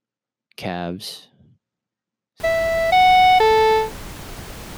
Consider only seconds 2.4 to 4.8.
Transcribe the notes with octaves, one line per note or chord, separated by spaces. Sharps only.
E5
F#5
A4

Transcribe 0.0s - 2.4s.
Cavs.